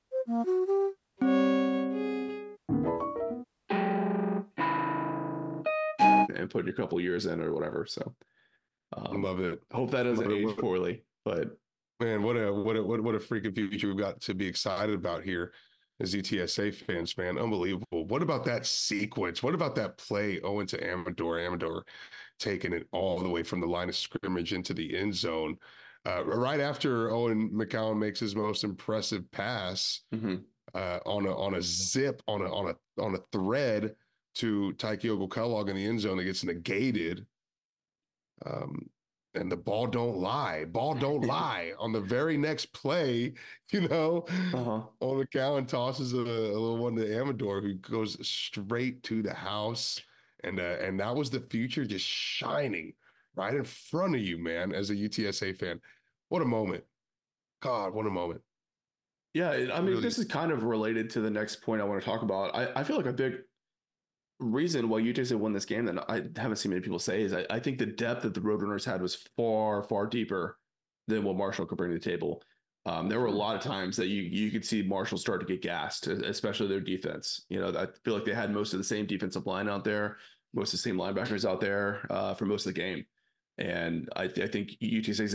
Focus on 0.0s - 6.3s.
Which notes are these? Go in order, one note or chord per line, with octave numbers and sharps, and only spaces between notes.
C5
A#3
F#4
G4
G3 C4 C#5
G#4
D#2 C#3 A#3 B3
E4 G#4 B4 D5 A5 B5
D5 C#6
A#4 E5
B3
F#3 G#3 G4
C#3 E3 B5
D#5
C3 G3 D#4 G#5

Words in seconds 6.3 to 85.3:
and putting a couple years in or whatever. So um, love it. Hope that doesn't age what, poorly, but man, what a what a what, what a freaking future we've got to be excited about here as UTSA fans, man. Unbelievable. What about that sequence? What about that play Owen to Amador? Amador taking it all the way from the line of scrimmage into the end zone uh, right after Owen McCown makes his most impressive pass mm-hmm. uh, on a on a zip on a on a on a thread to Tyke Kellogg in the end zone that gets negated. Um, and the ball don't lie. Ball don't lie. On the very next play, you know, uh-huh. Owen McCown tosses a, a, little one to Amador, who goes straight to the house, and uh, and that was the future just shining right in front of you, man, as a UTSA fan. What a moment. God, what a moment. Yeah, I mean, really. this is kind of related to the next point I want to talk about. I, I feel like a big reason why UTSA won this game that I haven't seen many people say is I, I think the depth that the Roadrunners had was far, far deeper than what Marshall could bring to the table. Um, there were a lot of times that you you could see Marshall start to get gassed, especially their defense. You know, I feel like they had most of the same defensive line out there, most of the same linebackers out there uh, for most of the game. And I, th- I think UTSA's